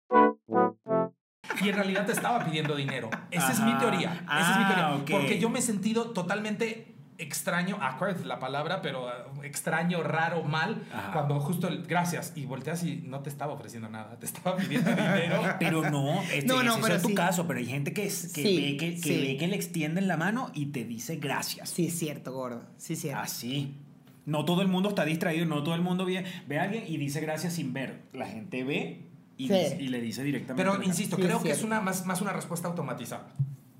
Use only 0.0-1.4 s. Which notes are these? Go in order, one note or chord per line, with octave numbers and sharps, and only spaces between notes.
A3 D4 F#4 B4
A2 F#3 B3
C3 F3 A3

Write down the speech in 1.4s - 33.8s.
Y en realidad te estaba pidiendo dinero. Esa es mi teoría. Esa es mi Ah, teoría. ok. Porque yo me he sentido totalmente extraño, awkward la palabra, pero uh, extraño, raro, mal, Ajá. cuando justo el gracias y volteas y no te estaba ofreciendo nada, te estaba pidiendo dinero. Pero no, este, No, no, ese pero es tu sí. caso, pero hay gente que, es- que, Sí, ve, que, que sí. ve que le extienden la mano y te dice gracias. Sí, es cierto, gordo. Sí, es cierto. Así. No todo el mundo está distraído, no todo el mundo ve, ve a alguien y dice gracias sin ver. La gente ve y, Sí. dice- y le dice directamente. Pero insisto, Sí, creo es que es una, más, más una respuesta automatizada.